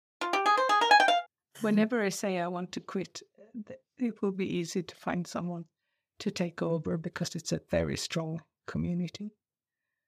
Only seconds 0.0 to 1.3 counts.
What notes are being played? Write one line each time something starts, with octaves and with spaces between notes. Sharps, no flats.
F4
G4
G#4
C5
G#4
A#4
G#5
G5
F5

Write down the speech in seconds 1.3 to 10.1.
Whenever I say I want to quit, it will be easy to find someone to take over because it's a very strong community.